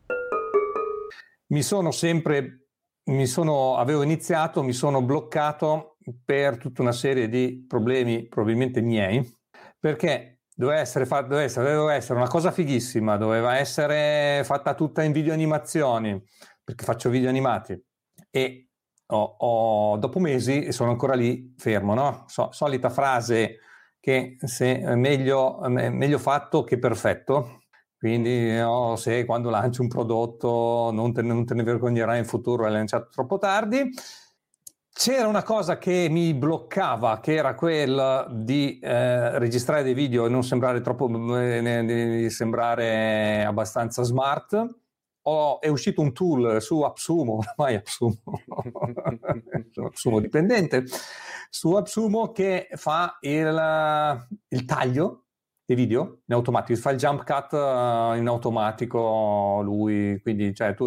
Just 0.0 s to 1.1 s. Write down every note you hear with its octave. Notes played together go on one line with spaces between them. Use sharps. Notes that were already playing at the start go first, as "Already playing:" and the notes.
B4
A4
G#4
A4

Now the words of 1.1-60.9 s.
Mi sono sempre, mi sono, avevo iniziato, mi sono bloccato per tutta una serie di problemi probabilmente miei, perché doveva essere, fa- doveva, essere, doveva essere, una cosa fighissima, doveva essere fatta tutta in video animazioni, perché faccio video animati. E ho, ho, dopo mesi sono ancora lì fermo, no? So, solita frase che se è meglio, meglio fatto che perfetto. Quindi oh, se quando lanci un prodotto non te, non te ne vergognerai in futuro, l'hai lanciato troppo tardi. C'era una cosa che mi bloccava, che era quella di eh, registrare dei video e non sembrare troppo, eh, sembrare abbastanza smart. Oh, è uscito un tool su Absumo, ormai Absumo, Absumo dipendente, su Absumo che fa il, il taglio dei video in automatico, fa il jump cut uh, in automatico lui, quindi cioè, tu